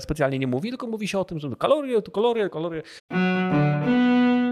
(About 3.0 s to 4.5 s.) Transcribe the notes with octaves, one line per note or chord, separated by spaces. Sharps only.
F#3
D3
B3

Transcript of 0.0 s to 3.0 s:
specjalnie nie mówi, tylko mówi się o tym, że kalorie, to kalorie, kalorie